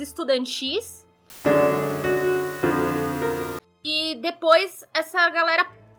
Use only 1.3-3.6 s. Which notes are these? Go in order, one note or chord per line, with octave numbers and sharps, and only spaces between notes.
F#2 D3 G#3 D4
F#4
F2 D3 F3
A#4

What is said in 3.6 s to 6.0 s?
E depois essa galera